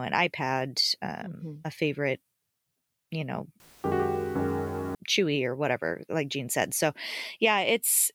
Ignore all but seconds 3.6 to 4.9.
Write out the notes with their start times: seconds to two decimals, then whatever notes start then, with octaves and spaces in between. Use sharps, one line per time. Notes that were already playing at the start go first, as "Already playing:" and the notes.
3.84 F#2 D#3 G#3 G4
3.92 F#4
4.00 G4
4.35 F#2 D#3 G#3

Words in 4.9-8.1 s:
Chewy or whatever, like Jean said. So, yeah, it's